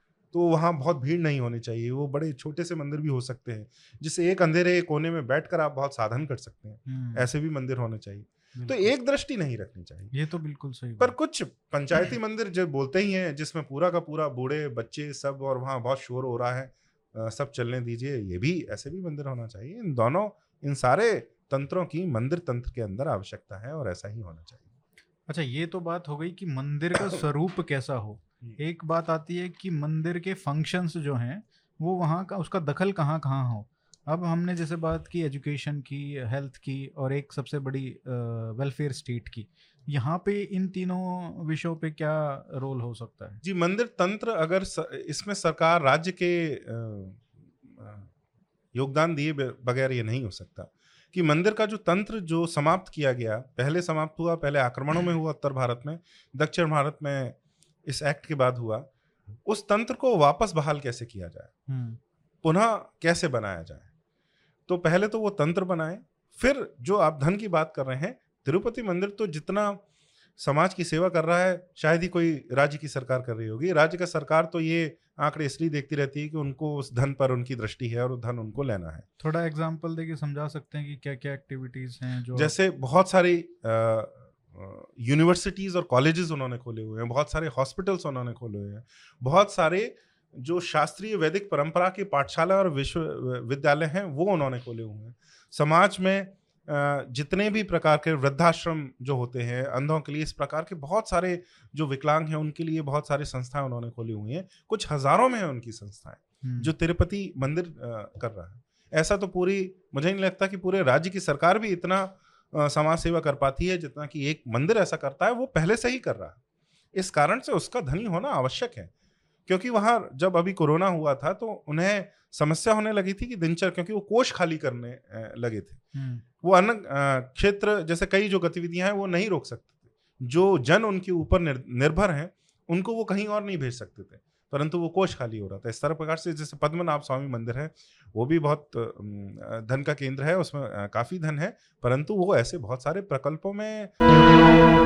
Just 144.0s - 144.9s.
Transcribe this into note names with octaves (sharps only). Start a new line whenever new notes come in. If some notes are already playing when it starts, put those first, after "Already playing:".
Already playing: A#3 E4 B4
D#3
E3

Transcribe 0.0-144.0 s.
तो वहाँ बहुत भीड़ नहीं होनी चाहिए। वो बड़े छोटे से मंदिर भी हो सकते हैं जिससे एक अंधेरे कोने में बैठकर आप बहुत साधन कर सकते हैं। हम्म। ऐसे भी मंदिर होने चाहिए। तो एक दृष्टि नहीं रखनी चाहिए। ये तो बिल्कुल सही पर कुछ पंचायती मंदिर जो बोलते ही हैं जिसमें पूरा का पूरा बूढ़े बच्चे सब और वहाँ बहुत शोर हो रहा है सब चलने दीजिए ये भी ऐसे भी मंदिर होना चाहिए। इन दोनों इन सारे तंत्रों की मंदिर तंत्र के अंदर आवश्यकता है और ऐसा ही होना चाहिए। अच्छा ये तो बात हो गई कि मंदिर का स्वरूप कैसा हो। एक बात आती है कि मंदिर के फ़ंक्शंस जो हैं वो वहाँ का उसका दखल कहाँ कहाँ हो? अब हमने जैसे बात की एजुकेशन की हेल्थ की और एक सबसे बड़ी वेलफेयर स्टेट की। यहाँ पे इन तीनों विषयों पे क्या रोल हो सकता है? जी मंदिर तंत्र अगर स, इसमें सरकार राज्य के योगदान दिए बगैर ये नहीं हो सकता। कि मंदिर का जो तंत्र जो समाप्त किया गया पहले समाप्त हुआ पहले आक्रमणों में हुआ उत्तर भारत में दक्षिण भारत में इस एक्ट के बाद हुआ उस तंत्र को वापस बहाल कैसे किया जाए? हम्म, पुनः कैसे बनाया जाए? तो पहले तो वो तंत्र बनाए फिर जो आप धन की बात कर रहे हैं तिरुपति मंदिर तो जितना समाज की सेवा कर रहा है शायद ही कोई राज्य की सरकार कर रही होगी। राज्य का सरकार तो ये आंकड़े इसलिए देखती रहती है कि उनको उस धन पर उनकी दृष्टि है और वो धन उनको लेना है। थोड़ा एग्ज़ाम्पल देके समझा सकते हैं कि क्या क्या एक्टिविटीज़ हैं जो जैसे बहुत सारी यूनिवर्सिटीज और कॉलेजेस उन्होंने खोले हुए हैं बहुत सारे हॉस्पिटल्स उन्होंने खोले हुए हैं बहुत सारे जो शास्त्रीय वैदिक परंपरा की पाठशाला और विश्व विद्यालय हैं वो उन्होंने खोले हुए हैं। समाज में जितने भी प्रकार के वृद्धाश्रम जो होते हैं अंधों के लिए इस प्रकार के बहुत सारे जो विकलांग हैं उनके लिए बहुत सारी संस्थाएँ उन्होंने खोली हुई हैं। कुछ हज़ारों में हैं उनकी संस्थाएँ हम्म, जो तिरुपति मंदिर कर रहा है। ऐसा तो पूरी मुझे नहीं लगता कि पूरे राज्य की सरकार भी इतना समाज सेवा कर पाती है जितना कि एक मंदिर ऐसा करता है वो पहले से ही कर रहा है। इस कारण से उसका धनी होना आवश्यक है। क्योंकि वहाँ जब अभी कोरोना हुआ था तो उन्हें समस्या होने लगी थी कि दिनचर्या क्योंकि वो कोष खाली करने लगे थे। हम्म, वो अन्य क्षेत्र जैसे कई जो गतिविधियाँ हैं वो नहीं रोक सकते थे। जो जन उनके ऊपर निर्भर हैं उनको वो कहीं और नहीं भेज सकते थे। परंतु वो कोष खाली हो रहा था। इस तरह प्रकार से जैसे पद्मनाभ स्वामी मंदिर है वो भी बहुत धन का केंद्र है उसमें काफ़ी धन है परंतु वो ऐसे बहुत सारे प्रकल्पों में